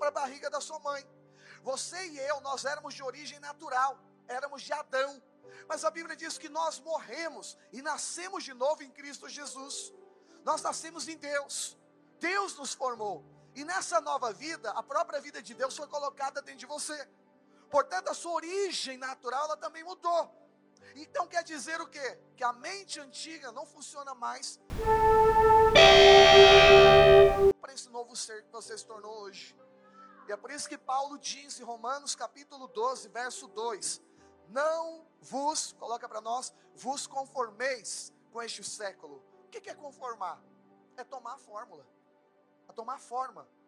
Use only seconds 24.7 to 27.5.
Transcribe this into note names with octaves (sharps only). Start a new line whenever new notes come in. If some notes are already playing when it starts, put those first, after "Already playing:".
A4
G4 D5 E5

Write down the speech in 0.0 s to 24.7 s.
para a barriga da sua mãe. Você e eu, nós éramos de origem natural, éramos de Adão. Mas a Bíblia diz que nós morremos e nascemos de novo em Cristo Jesus. Nós nascemos em Deus. Deus nos formou. E nessa nova vida, a própria vida de Deus foi colocada dentro de você. Portanto, a sua origem natural ela também mudou. Então quer dizer o quê? Que a mente antiga não funciona mais